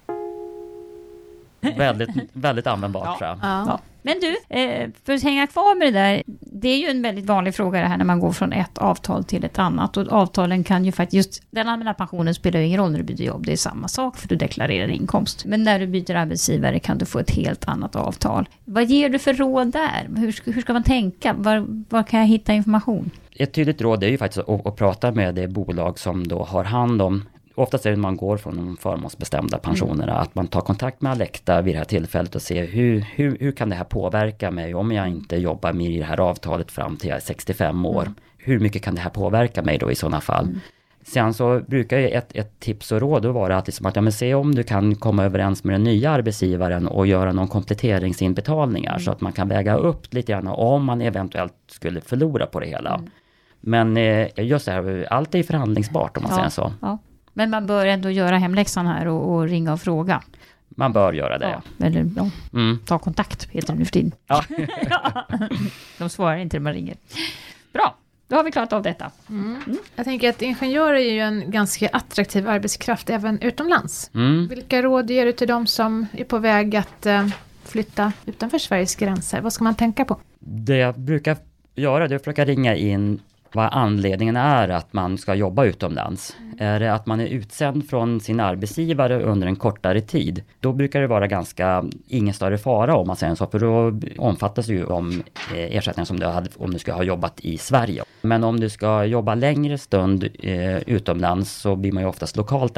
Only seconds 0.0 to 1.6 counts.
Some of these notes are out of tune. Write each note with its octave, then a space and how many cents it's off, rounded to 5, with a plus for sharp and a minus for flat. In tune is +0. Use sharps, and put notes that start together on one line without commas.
F4 +0 G#4 +0